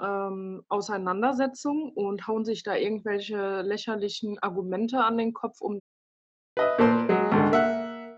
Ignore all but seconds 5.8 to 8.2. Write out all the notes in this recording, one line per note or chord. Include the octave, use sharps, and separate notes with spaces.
B4 D#5 E5
A#2 A#3 A4 B4 C5 C6
F#3 G#3
C#2 G#2 D3
A#3 E5 F#5